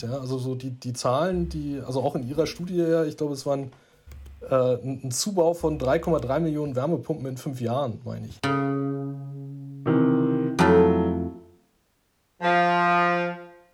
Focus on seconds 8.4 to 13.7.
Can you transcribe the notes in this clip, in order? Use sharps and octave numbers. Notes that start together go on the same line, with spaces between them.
C#3
C3 D#3 E3
F2 F#3 A3 E4
F3